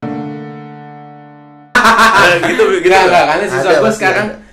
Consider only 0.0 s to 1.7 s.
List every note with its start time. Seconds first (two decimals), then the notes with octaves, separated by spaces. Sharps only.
0.02 D3 A3 A#3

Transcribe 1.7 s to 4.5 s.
Nah, gitu gitu. Enggak, enggak, nggak? karena siswa gue sekarang ada.